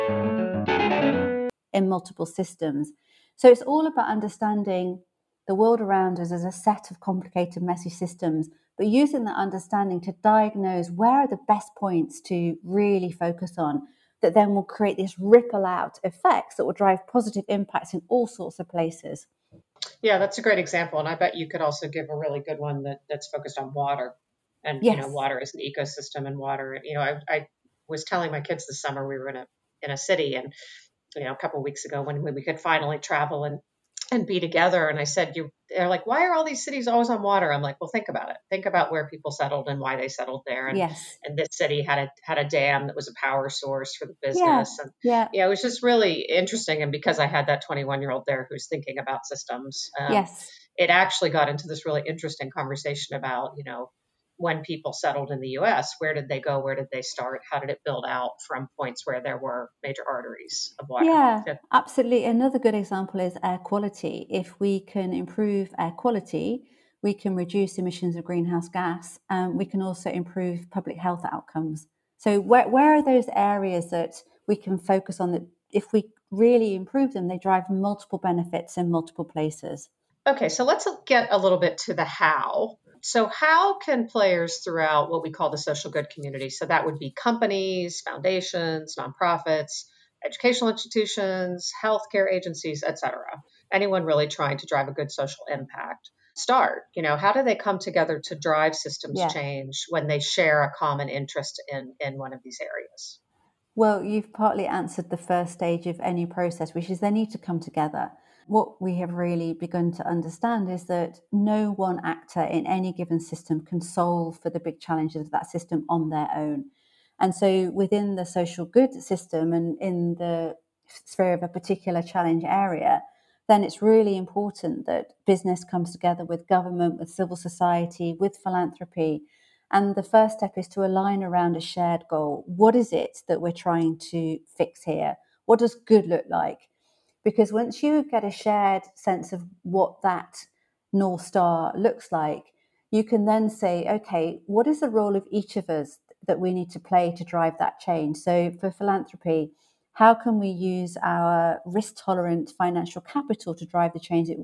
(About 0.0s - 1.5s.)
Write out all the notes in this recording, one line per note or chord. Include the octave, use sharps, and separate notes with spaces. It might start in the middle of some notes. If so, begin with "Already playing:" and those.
Already playing: A4 C#5
G#2
A3
F#3
G#2
F#2 F#4 A4
F4 G#4
G#3
D4 F#4
D3 A3 C#4
F#2 B3